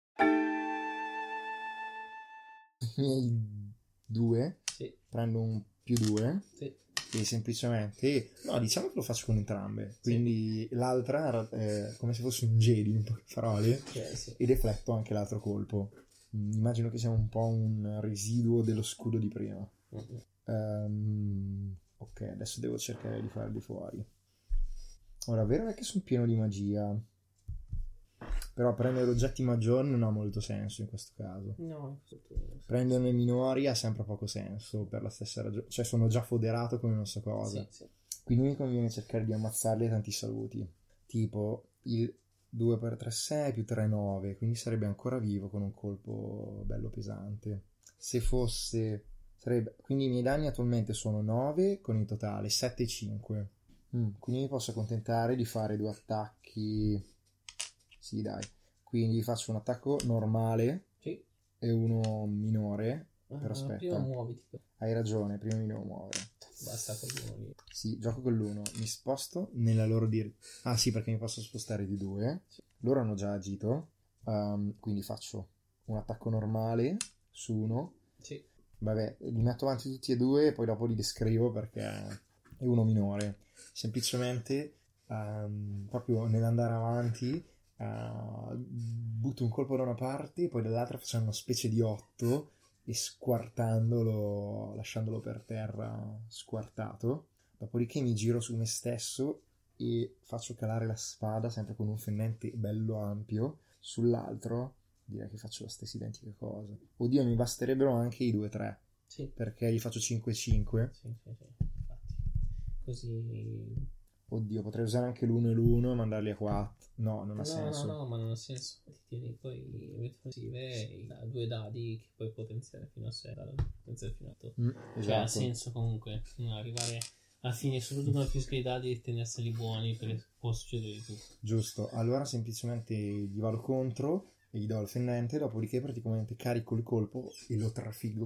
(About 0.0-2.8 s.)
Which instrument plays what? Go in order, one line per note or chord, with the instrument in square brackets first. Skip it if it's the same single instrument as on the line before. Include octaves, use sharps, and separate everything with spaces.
[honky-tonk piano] A3 G5 A6 [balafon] D#4 G4 E5 [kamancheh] A5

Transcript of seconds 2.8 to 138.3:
dei miei due, Sì, prendo un più due sì. e semplicemente no diciamo che lo faccio con entrambe quindi l'altra è come se fosse un Jedi in poche parole sì. e defletto anche l'altro colpo Mm, immagino che sia un po' un residuo dello scudo di prima Mm-mm. Ehm, ok adesso devo cercare di farli fuori ora vero è che sono pieno di magia però prendere oggetti maggiori non ha molto senso in questo caso No, prenderne minori ha sempre poco senso per la stessa ragione cioè sono già foderato come non so cosa sì, sì. quindi mi conviene cercare di ammazzarli a tanti saluti. Tipo il 2x3 6 più 3 9, quindi sarebbe ancora vivo con un colpo bello pesante. Se fosse sarebbe quindi i miei danni attualmente sono 9 con il totale 7 e 5. Mm, quindi mi posso accontentare di fare due attacchi. Sì, dai. Quindi faccio un attacco normale Sì. e uno minore. Ah, Però aspetta. Prima muoviti. Hai ragione, prima mi devo muovere. Basta quello lì. Sì, gioco con l'uno, mi sposto nella loro direzione. Ah sì, perché mi posso spostare di due. Sì. Loro hanno già agito, ehm, quindi faccio un attacco normale su uno. Sì. Vabbè, li metto avanti tutti e due e poi dopo li descrivo perché è uno minore. Semplicemente ehm, proprio nell'andare avanti, eh, butto un colpo da una parte, poi dall'altra facendo una specie di otto e squartandolo, lasciandolo per terra squartato. Dopodiché mi giro su me stesso e faccio calare la spada sempre con un fendente bello ampio sull'altro direi che faccio la stessa identica cosa oddio mi basterebbero anche i 2-3 Sì, perché gli faccio 5-5 sì, sì, sì. Così... oddio potrei usare anche l'1 e l'1 e mandarli a 4 no non ha No, senso no, no, ma non ha senso. Ti tieni poi le offensive i due dadi che puoi potenziare fino a 6, potenziare fino a 8. Mm, Cioè, ha esatto senso comunque arrivare alla fine, soprattutto con la fisica dei dadi, e tenerseli buoni perché può succedere di tutto. giusto allora semplicemente gli vado contro e gli do il fendente dopodiché praticamente carico il colpo e lo trafiggo